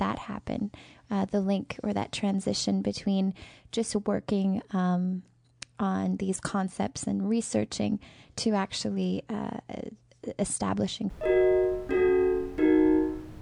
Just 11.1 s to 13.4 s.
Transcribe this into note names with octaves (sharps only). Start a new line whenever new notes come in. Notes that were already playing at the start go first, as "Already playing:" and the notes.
F#4 A#4 D#5
C#4 F#4 A4
D#4 F#4 A#4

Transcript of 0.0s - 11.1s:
that happen? Uh, the link or that transition between just working um, on these concepts and researching to actually uh, establishing